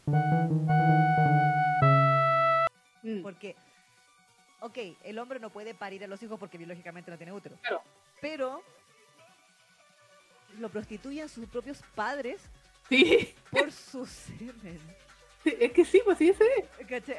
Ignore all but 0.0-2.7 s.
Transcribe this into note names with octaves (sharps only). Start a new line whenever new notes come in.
D3
D#3 F#5
E3
D#3
D#3 F#5
E3
D#3
D#3
D3
C#3 E5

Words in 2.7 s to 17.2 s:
Mm, Porque, ok, el hombre no puede parir a los hijos porque biológicamente no tiene útero, Claro. pero lo prostituyen sus propios padres Sí, por su semen. Es que sí, pues sí. ¿Cachai?